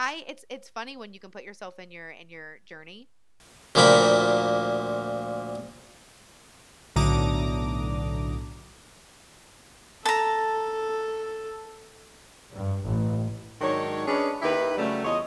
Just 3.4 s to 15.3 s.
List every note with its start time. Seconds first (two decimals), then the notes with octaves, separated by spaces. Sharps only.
3.75 D2 A#2 F3 A#3 G5 B5
6.96 B1 A2 D3 A#5 D6 D#6
10.06 A4 A5 A#5
12.53 G2
12.85 A1
13.61 G#2 D#3 F#3 D4 C#5
14.08 C#4 D4 G#4 B4 C#5 D#5
14.42 D#2 D#3 E4 G4 B4
14.77 C#3 F#3 G3 A3
15.05 E2 F4 C#5 D#5